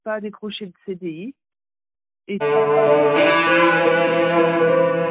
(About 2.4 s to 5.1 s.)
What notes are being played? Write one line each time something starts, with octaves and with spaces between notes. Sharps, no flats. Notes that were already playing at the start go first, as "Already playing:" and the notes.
Already playing: D3 E5
E5
E5
D5
E3 D5
C5
C5
B4
C5
C5
B4
B4
C5